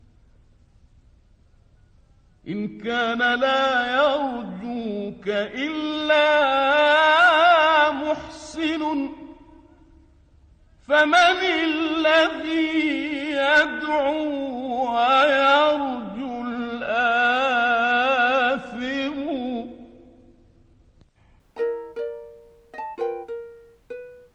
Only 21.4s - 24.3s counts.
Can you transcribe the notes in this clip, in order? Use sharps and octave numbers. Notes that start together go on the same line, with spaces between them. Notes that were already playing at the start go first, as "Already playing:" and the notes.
E4 A#4 D#5 A#5
A#4 D5
D#5 A5
F4 A#4 B4 G5
A#4
B4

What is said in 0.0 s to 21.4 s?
إن كان لا يرجوك إلا محسن فمن الذي يدعو ويرجو الآثم؟